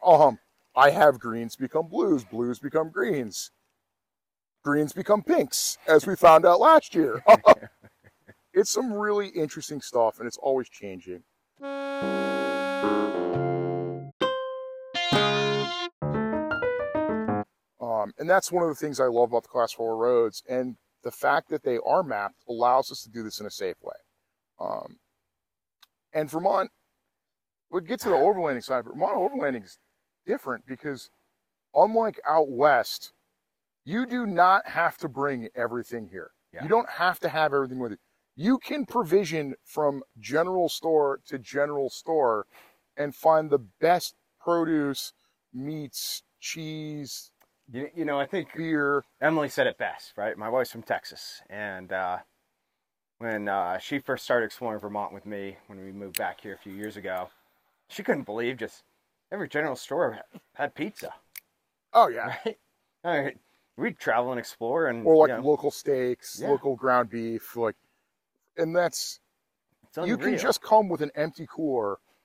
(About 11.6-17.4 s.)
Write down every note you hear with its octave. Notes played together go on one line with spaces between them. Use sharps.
C#4
C2 G3
G#2 E4 G4
F2
C#3 F5
C5
F4
C#3 G#3
D2
A3
D#4
F6
B4
D5
D#4
A3
G#2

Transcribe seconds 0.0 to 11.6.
Um, I have greens become blues, blues become greens, greens become pinks, as we found out last year. it's some really interesting stuff, and it's always changing.